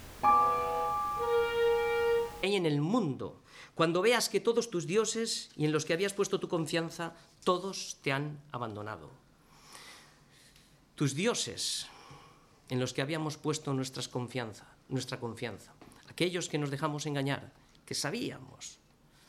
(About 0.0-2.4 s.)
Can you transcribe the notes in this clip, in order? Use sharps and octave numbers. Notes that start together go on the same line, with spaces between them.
C3 B3 G#5 D6
A#4